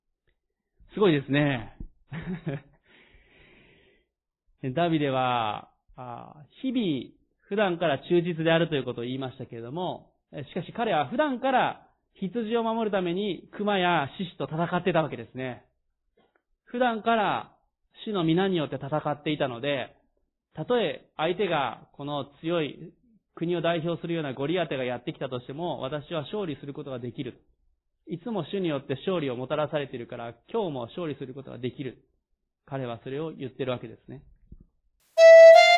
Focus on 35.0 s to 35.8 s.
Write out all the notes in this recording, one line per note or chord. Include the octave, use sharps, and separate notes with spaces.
E5
F5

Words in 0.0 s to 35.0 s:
すごいですね。ダビデは、日々、普段から忠実であるということを言いましたけれども、しかし彼は普段から羊を守るために熊や獅子と戦ってたわけですね。普段から主の皆によって戦っていたので、たとえ相手がこの強い国を代表するようなゴリアテがやってきたとしても、私は勝利することができる。いつも主によって勝利をもたらされているから、今日も勝利することができる。彼はそれを言ってるわけですね。